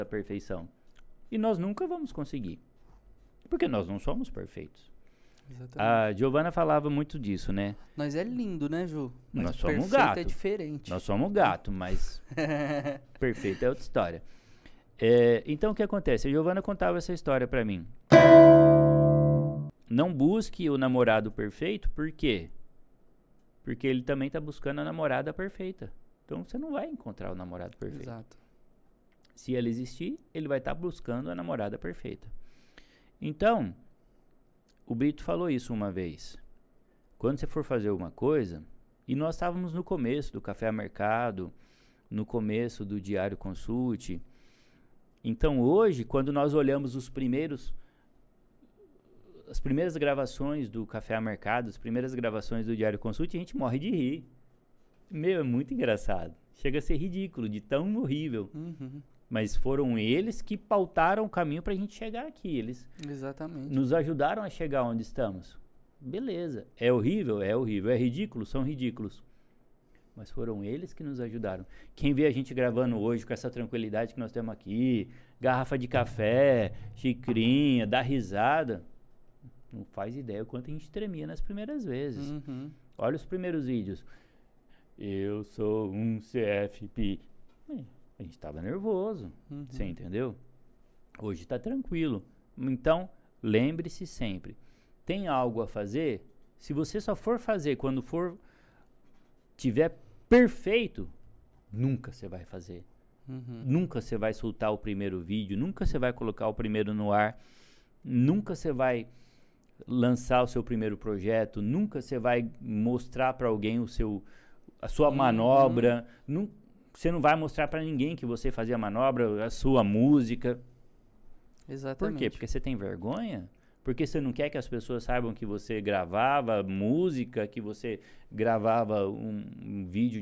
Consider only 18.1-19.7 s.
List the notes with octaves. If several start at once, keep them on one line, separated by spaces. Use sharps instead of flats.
D2 E4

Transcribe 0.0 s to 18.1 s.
perfeição. E nós nunca vamos conseguir. Porque nós não somos perfeitos. Exatamente. A Giovana falava muito disso, né? Nós é lindo, né, Ju? Mas nós somos gato. é diferente. Nós somos gato, mas perfeito é outra história. É, então o que acontece? A Giovana contava essa história para mim.